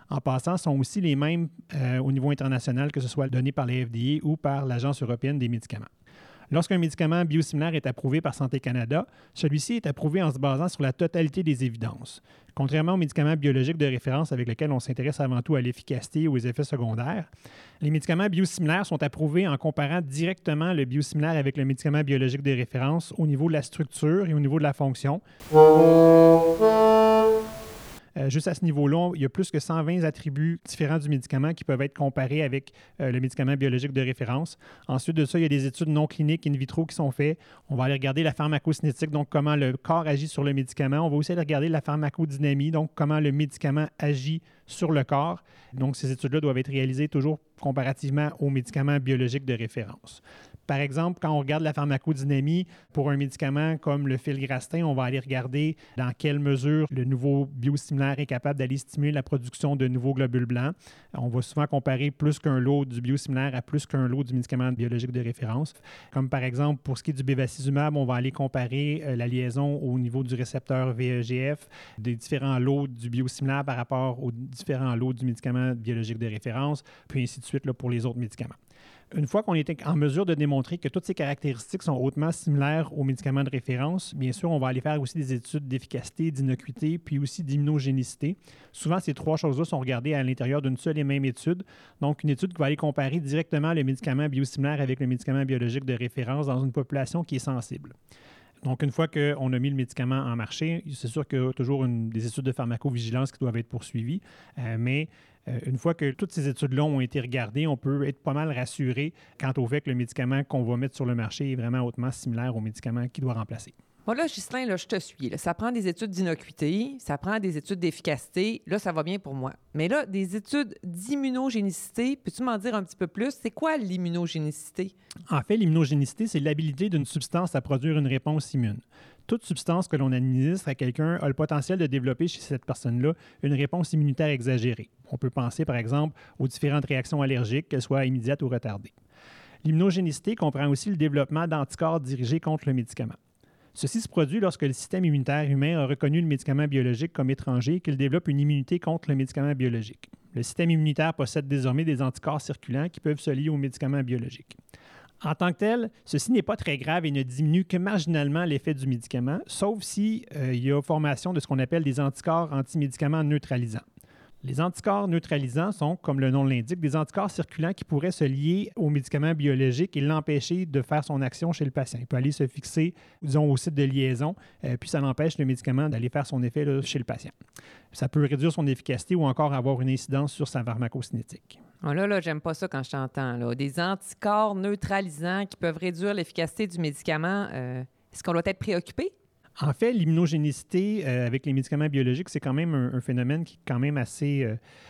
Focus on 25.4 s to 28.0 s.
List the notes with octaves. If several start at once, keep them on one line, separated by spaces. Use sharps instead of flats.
D#3
E3
A3